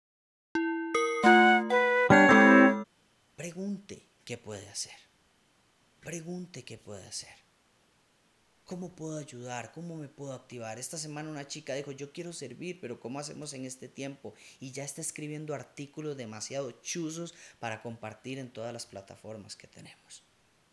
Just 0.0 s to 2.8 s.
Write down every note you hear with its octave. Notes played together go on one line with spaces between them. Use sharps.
E4
A#4 D#6 C7
A3 F4 F#5
B4 F#5
G3 B3 D4 C#5 F6 G6
G#3 C4 E4 G4 A4 E6